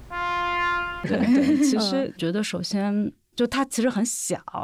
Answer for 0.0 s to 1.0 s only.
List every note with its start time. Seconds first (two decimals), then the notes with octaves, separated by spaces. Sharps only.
0.12 F4